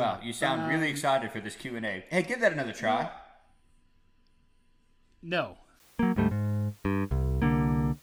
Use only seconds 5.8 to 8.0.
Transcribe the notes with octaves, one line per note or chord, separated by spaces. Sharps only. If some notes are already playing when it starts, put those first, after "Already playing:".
F#3 A#3
D2 G#2 G3 A3
G#2
G2
C2
C2 D3 A#3